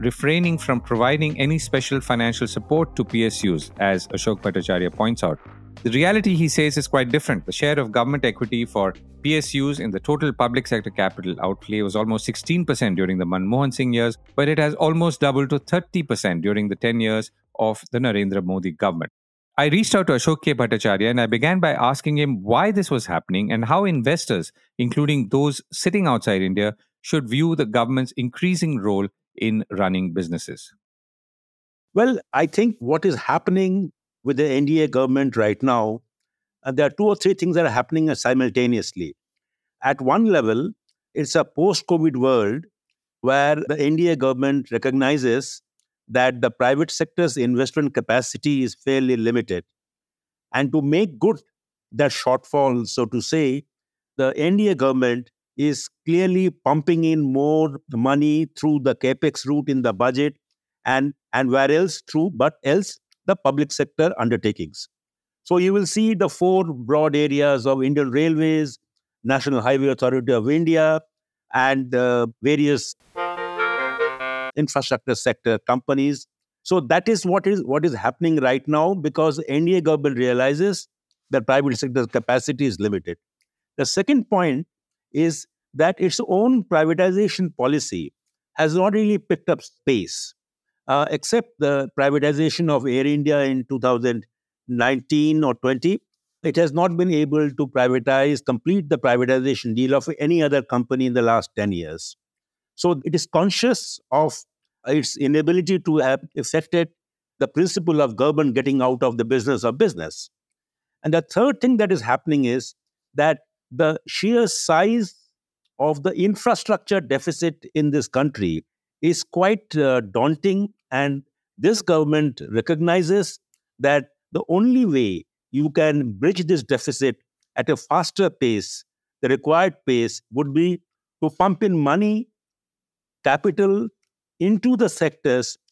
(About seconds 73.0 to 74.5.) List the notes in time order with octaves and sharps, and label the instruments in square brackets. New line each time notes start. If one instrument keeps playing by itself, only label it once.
[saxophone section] F3 [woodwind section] A#4
[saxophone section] F3 [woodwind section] A#4
[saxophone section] A#3 [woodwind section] A4
[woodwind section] A#4
[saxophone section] C3 [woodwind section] C5
[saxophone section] C3 [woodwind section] A#4
[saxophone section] C3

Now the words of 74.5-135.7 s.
infrastructure sector companies so that is what is what is happening right now because NDA government realizes that private sector capacity is limited. The second point is that its own privatization policy has not really picked up space, uh, except the privatization of Air India in 2019 or 20. It has not been able to privatize, complete the privatization deal of any other company in the last 10 years. So it is conscious of its inability to have affected the principle of government getting out of the business of business. And the third thing that is happening is that the sheer size of the infrastructure deficit in this country is quite uh, daunting. And this government recognizes that the only way you can bridge this deficit at a faster pace, the required pace, would be to pump in money, capital, into the sectors